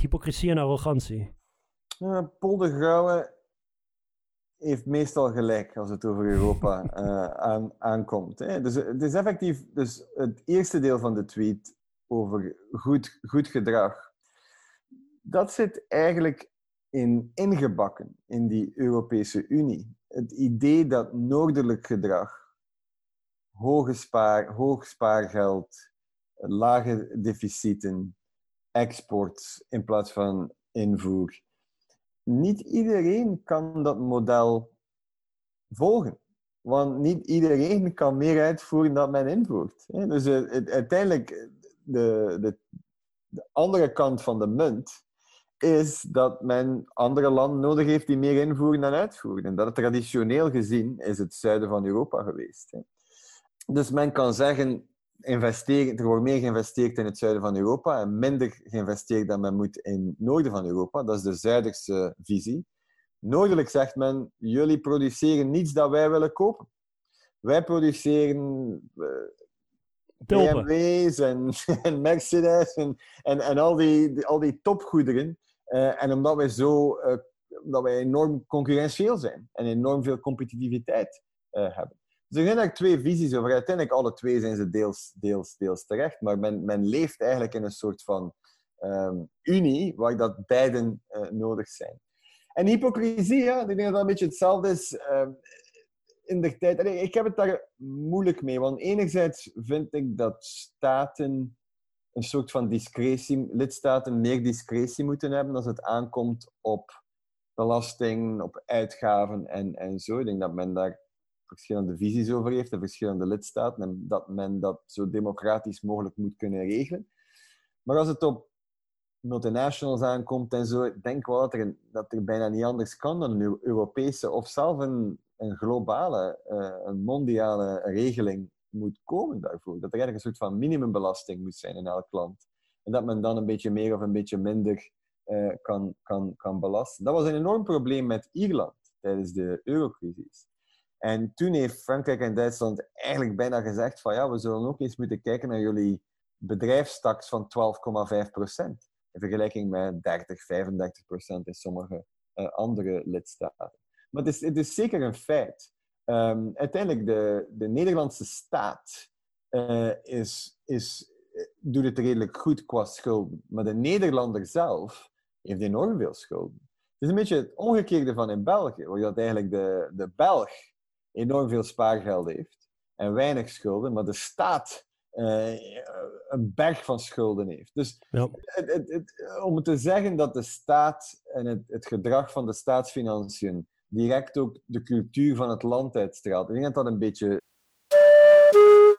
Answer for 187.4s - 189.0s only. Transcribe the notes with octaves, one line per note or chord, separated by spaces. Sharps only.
D5
G#4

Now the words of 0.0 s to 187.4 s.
Hypocrisie en arrogantie. Uh, Paul de Grauwe heeft meestal gelijk als het over Europa uh, aan, aankomt. Hè. Dus het is effectief dus het eerste deel van de tweet over goed, goed gedrag. Dat zit eigenlijk in, ingebakken in die Europese Unie. Het idee dat noordelijk gedrag, hoge spaar, hoog spaargeld, lage deficieten, exports in plaats van invoer. Niet iedereen kan dat model volgen. Want niet iedereen kan meer uitvoeren dan men invoert. Dus uiteindelijk, de, de, de andere kant van de munt is dat men andere landen nodig heeft die meer invoeren dan uitvoeren. En dat traditioneel gezien is het zuiden van Europa geweest. Hè. Dus men kan zeggen, investeren, er wordt meer geïnvesteerd in het zuiden van Europa en minder geïnvesteerd dan men moet in het noorden van Europa. Dat is de Zuiderse visie. Noordelijk zegt men, jullie produceren niets dat wij willen kopen. Wij produceren BMW's en, en Mercedes en, en, en al, die, al die topgoederen. Uh, en omdat wij zo uh, dat wij enorm concurrentieel zijn en enorm veel competitiviteit uh, hebben. Dus er zijn daar twee visies over. Uiteindelijk, alle twee zijn ze deels, deels, deels terecht, maar men, men leeft eigenlijk in een soort van um, unie waar dat beiden nodig zijn. En hypocrisie, ja, ik denk dat dat een beetje hetzelfde is. In de tijd, ik heb het daar moeilijk mee, want enerzijds vind ik dat staten een soort van discretie, lidstaten meer discretie moeten hebben als het aankomt op belasting, op uitgaven en, en zo. Ik denk dat men daar verschillende visies over heeft en verschillende lidstaten en dat men dat zo democratisch mogelijk moet kunnen regelen. Maar als het op multinationals aankomt en zo, ik denk wel dat er, dat er bijna niet anders kan dan een Europese of zelf een, een globale, uh, een mondiale regeling moet komen daarvoor. Dat er eigenlijk een soort van minimumbelasting moet zijn in elk land. En dat men dan een beetje meer of een beetje minder uh, kan, kan, kan belasten. Dat was een enorm probleem met Ierland tijdens de eurocrisis. En toen heeft Frankrijk en Duitsland eigenlijk bijna gezegd van ja, we zullen ook eens moeten kijken naar jullie bedrijfstaks van 12,5 procent. In vergelijking met 30, 35 procent in sommige uh, andere lidstaten. Maar het is, het is zeker een feit. Um, uiteindelijk, de, de Nederlandse staat uh, is, is, doet het redelijk goed qua schulden. Maar de Nederlander zelf heeft enorm veel schulden. Het is een beetje het omgekeerde van in België, waar dat eigenlijk de, de Belg enorm veel spaargeld heeft en weinig schulden, maar de staat uh, een berg van schulden heeft. Dus ja. het, het, het, om te zeggen dat de staat en het, het gedrag van de staatsfinanciën direct ook de cultuur van het land uitstraalt, ik denk dat dat een beetje